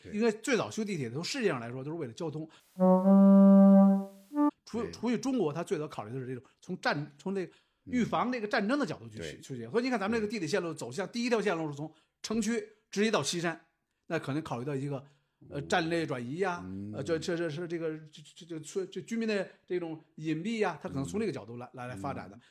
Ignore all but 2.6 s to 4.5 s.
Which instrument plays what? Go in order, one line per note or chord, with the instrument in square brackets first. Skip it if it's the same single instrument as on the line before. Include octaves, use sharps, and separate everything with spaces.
[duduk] F#3
G3
D4